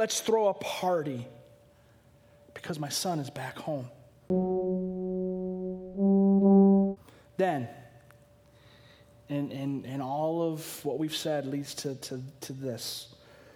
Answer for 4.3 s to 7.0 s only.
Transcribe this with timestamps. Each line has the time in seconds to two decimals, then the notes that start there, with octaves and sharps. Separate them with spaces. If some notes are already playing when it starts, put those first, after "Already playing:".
Already playing: F#3
4.60 F#3
5.96 G3
6.42 G3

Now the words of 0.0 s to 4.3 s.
Let's throw a party because my son is back home.